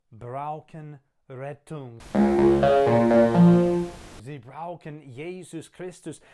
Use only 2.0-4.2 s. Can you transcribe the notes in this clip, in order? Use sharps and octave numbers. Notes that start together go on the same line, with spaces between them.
C#2
C#2
C#3
A#2
A#2
F3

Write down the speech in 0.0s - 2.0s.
brauchen Rettung.